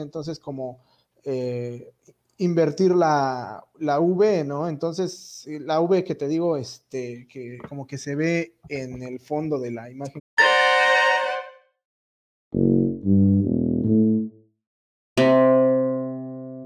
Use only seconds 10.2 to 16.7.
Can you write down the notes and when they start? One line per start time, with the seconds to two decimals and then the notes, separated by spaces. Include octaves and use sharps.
10.38 C5 D5 F#5 A#5 A6
12.53 F#1
13.05 G2
13.44 E1
13.84 A2
15.17 C3